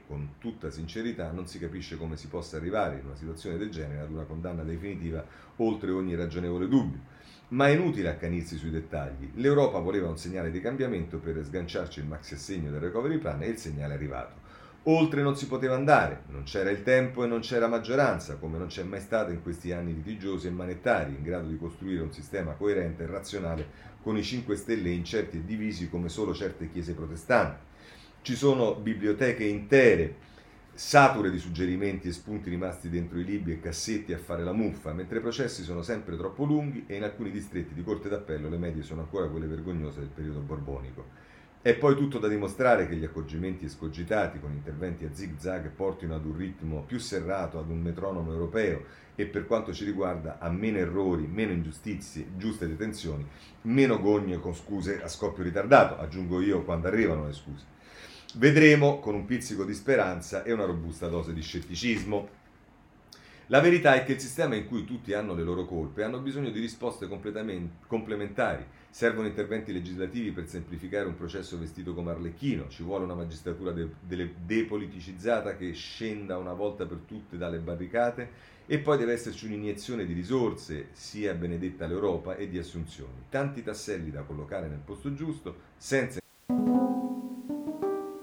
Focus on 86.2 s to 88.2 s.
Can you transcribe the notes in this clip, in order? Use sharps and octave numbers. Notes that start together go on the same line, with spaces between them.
B3
G#3
B3
C4
D4
D#4
G4